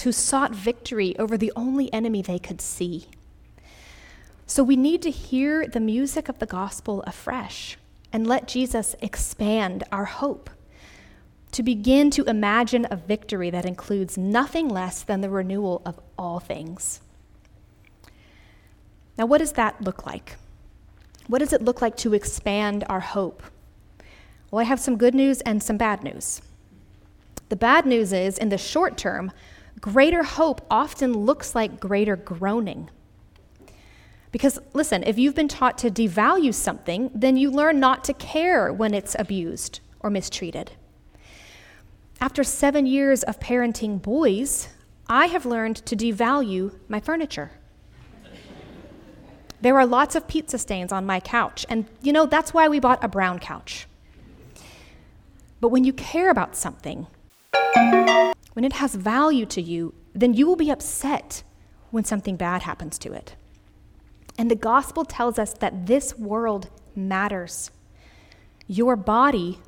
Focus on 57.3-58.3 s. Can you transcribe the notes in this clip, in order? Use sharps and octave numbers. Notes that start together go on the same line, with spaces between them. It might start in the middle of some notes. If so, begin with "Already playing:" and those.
A#4 C#5 G5
A#3 F#5 D7
F#4
E5 A#5 D6 A#6